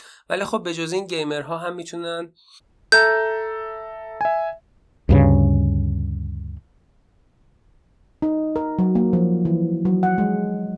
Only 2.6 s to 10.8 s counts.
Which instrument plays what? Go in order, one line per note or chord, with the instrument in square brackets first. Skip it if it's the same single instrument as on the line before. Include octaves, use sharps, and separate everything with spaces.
[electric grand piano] A4 E5 A#5 [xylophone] G6
[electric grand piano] E5 G#5
[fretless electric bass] D2 G2 C#3
[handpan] D#4
A#4
F#3
A#3
F3
E3
F#3
F#5
G#3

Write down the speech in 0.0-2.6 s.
ولی خب به جز این گیمرها هم می‌تونن